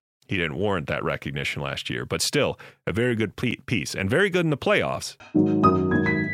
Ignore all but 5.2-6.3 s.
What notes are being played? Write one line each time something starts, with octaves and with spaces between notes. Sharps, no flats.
G#2 D#3 F#3
F#2 D#3 F#3 D#6
G#2 D#3 F#3 G#6
B6